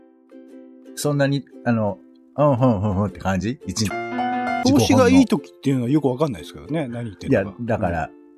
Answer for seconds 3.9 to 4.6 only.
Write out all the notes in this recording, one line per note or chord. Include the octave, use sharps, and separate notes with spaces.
A#2 F5
B3
F#5
B3
F5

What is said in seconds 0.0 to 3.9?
そんなに、あの、うん、うん、うん、うんって感じ ?1 日5うん。